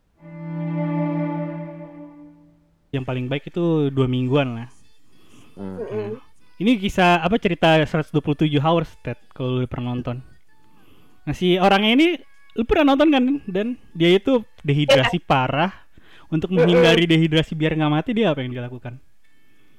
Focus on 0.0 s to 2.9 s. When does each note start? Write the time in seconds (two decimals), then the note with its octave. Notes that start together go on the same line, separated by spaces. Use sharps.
0.18 E3 D4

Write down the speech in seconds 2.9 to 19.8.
yang paling baik itu dua mingguan lah. Hmm. Mm-mm. Ini kisah apa cerita 127 hours Ted kalau lu pernah nonton. Nah si orangnya ini lu pernah nonton kan dan dia itu dehidrasi parah untuk menghindari dehidrasi biar nggak mati dia apa yang dia lakukan?